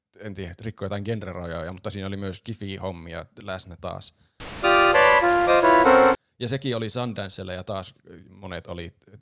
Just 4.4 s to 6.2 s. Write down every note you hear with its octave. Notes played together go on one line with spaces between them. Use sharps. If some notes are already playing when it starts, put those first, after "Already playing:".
F4 G4 D5 D6 D#6 F6
B4 C#5 D5 A5 B5 C6
F4
F4 C5 D#5 D6 D#6
E4 F4 B4 C#5
C4 C#4 A4 A#4 C5 F#5